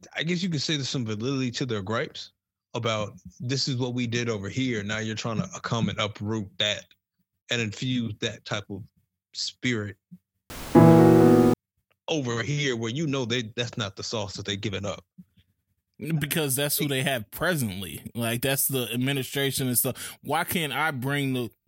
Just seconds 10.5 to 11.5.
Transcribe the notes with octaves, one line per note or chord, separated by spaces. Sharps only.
A#2 E3
F#4
B3